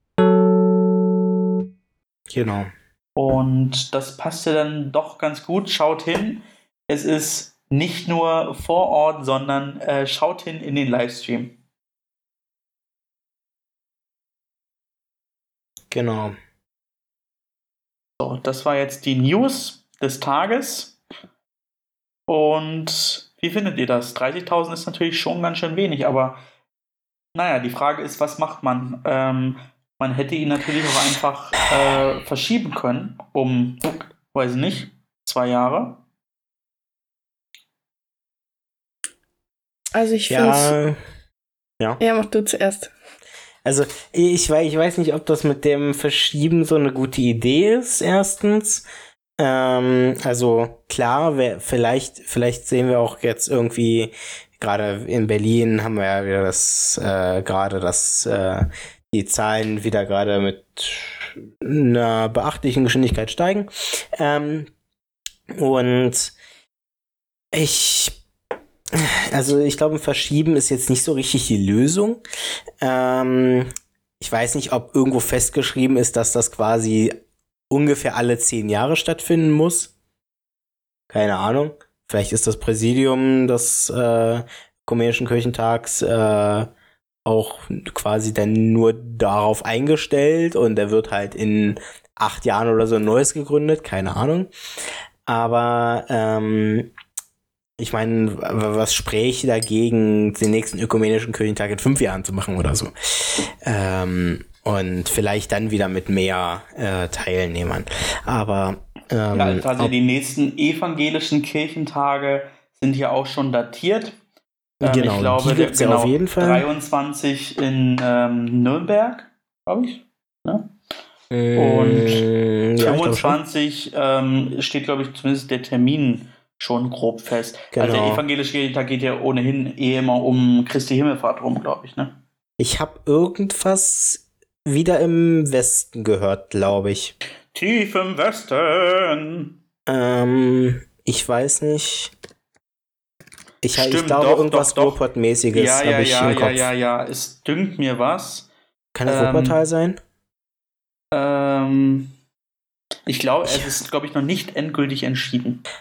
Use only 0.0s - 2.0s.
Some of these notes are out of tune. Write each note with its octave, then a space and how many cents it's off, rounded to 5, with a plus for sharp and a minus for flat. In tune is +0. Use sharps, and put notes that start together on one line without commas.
F#3 +5 A4 +0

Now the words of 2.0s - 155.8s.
Genau. Und das passte dann doch ganz gut. Schaut hin. Es ist nicht nur vor Ort, sondern äh, schaut hin in den Livestream. Genau. So, das war jetzt die News des Tages. Und wie findet ihr das? 30.000 ist natürlich schon ganz schön wenig, aber naja, die Frage ist, was macht man? Ähm, man hätte ihn natürlich auch einfach äh, verschieben können, um, weiß ich nicht, zwei Jahre. Also ich finde ja. ja. mach du zuerst. Also ich, ich weiß nicht, ob das mit dem Verschieben so eine gute Idee ist, erstens. Ähm, also klar, wer, vielleicht, vielleicht sehen wir auch jetzt irgendwie, gerade in Berlin haben wir ja wieder das, äh, gerade das, äh, die Zahlen wieder gerade mit einer beachtlichen Geschwindigkeit steigen. Ähm, und ich also ich glaube, Verschieben ist jetzt nicht so richtig die Lösung. Ähm, ich weiß nicht, ob irgendwo festgeschrieben ist, dass das quasi ungefähr alle zehn Jahre stattfinden muss. Keine Ahnung. Vielleicht ist das Präsidium des äh, Ökumenischen Kirchentags äh, auch quasi dann nur darauf eingestellt und er wird halt in acht Jahren oder so ein neues gegründet, keine Ahnung. Aber ähm, ich meine, was spräche dagegen, den nächsten ökumenischen Kirchentag in fünf Jahren zu machen oder so? Ähm, und vielleicht dann wieder mit mehr äh, Teilnehmern. Aber ähm, ja, also die nächsten evangelischen Kirchentage sind ja auch schon datiert. Ähm, genau, ich glaube, die genau, auf jeden Fall. 23 in ähm, Nürnberg, glaube ich. Ne? Und ja, 25 ähm, steht, glaube ich, zumindest der Termin schon grob fest. Genau. Also der genau. evangelische Kirchentag geht ja ohnehin eh immer um Christi Himmelfahrt rum, glaube ich, ne? Ich habe irgendwas wieder im Westen gehört, glaube ich. Tief im Westen. Ähm, ich weiß nicht. Ich, Stimmt, ich glaube, doch, irgendwas Ruhrpott-mäßiges ja, ja, ich ja, im Kopf. Ja, ja, ja, es dünkt mir was. Kann das ähm, Wuppertal sein? Ähm, ich glaube, es ist, glaube ich, noch nicht endgültig entschieden.